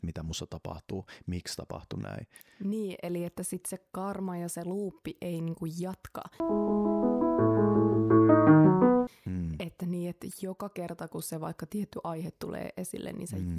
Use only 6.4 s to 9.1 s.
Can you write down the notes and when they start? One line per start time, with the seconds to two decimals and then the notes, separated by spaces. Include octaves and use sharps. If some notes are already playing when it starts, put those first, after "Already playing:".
Already playing: E4
6.49 G#3
6.67 G#3
6.85 E4
7.03 B3
7.21 E4
7.38 A2
7.57 G#3
7.75 A2
7.92 A2
8.10 A2
8.29 D#4
8.47 D#3
8.64 F#3
8.81 B3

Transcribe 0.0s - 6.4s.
mitä mussa tapahtuu, miksi tapahtuu näin. Niin, eli että sitten se karma ja se luuppi ei niinku jatka,